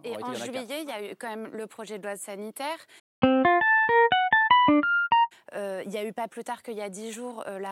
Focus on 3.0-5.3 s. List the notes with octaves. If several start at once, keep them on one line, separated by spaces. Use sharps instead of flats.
C4
F4
A5
A#4
F#5
A5
B5
D4
F6
A#5